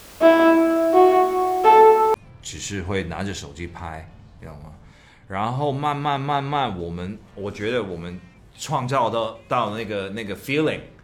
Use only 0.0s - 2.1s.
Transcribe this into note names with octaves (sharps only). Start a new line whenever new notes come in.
E4
F#4
A4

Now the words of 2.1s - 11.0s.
只是会拿着手机拍，知道吗？然后慢慢慢慢，我们我觉得我们 创造到到那个那个 feeling，